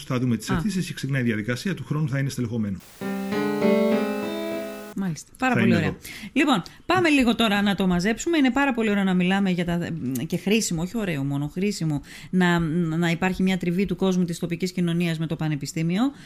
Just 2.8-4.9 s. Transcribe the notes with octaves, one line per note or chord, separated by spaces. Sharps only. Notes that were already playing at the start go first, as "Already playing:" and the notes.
G3 C4
D3 G#3
G3 A3
G#3 C4
E4
C4